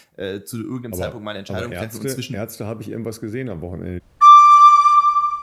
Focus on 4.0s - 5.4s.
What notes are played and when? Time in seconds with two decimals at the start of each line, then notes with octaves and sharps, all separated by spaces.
4.21 D6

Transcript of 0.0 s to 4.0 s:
äh, zu irgendeinem Zeitpunkt mal eine Entscheidung aber treffen. Ärzte, Und zwischen Ärzte habe ich irgendwas gesehen am Wochenende.